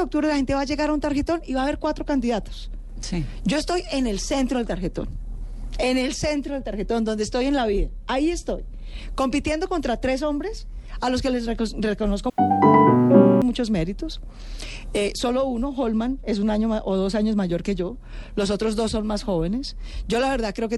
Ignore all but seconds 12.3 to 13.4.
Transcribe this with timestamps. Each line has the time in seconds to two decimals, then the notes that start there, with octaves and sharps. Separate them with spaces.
12.38 G2 F#5
12.50 G5
12.62 D3 A3 B5
12.74 B5
12.87 B2
13.10 G3 C#4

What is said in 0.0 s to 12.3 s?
octubre la gente va a llegar a un tarjetón y va a haber cuatro candidatos. Sí. Yo estoy en el centro del tarjetón. En el centro del tarjetón, donde estoy en la vida. Ahí estoy. Compitiendo contra tres hombres a los que les reco- reconozco